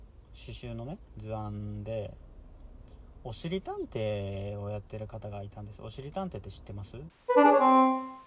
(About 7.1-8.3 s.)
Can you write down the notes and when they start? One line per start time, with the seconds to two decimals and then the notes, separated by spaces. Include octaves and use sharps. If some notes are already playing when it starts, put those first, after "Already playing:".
7.29 B4
7.37 D4
7.45 G#4
7.52 C#5
7.60 C4